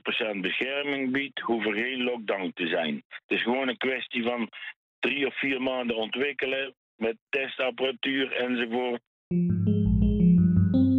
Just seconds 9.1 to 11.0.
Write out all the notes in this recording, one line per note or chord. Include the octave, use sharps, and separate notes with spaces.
F3
G#2
G#3
A#1
G#3
F3
G2
G2
C4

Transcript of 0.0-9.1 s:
100% bescherming biedt, hoeft er geen lockdown te zijn. Het is gewoon een kwestie van drie of vier maanden ontwikkelen met testapparatuur enzovoort.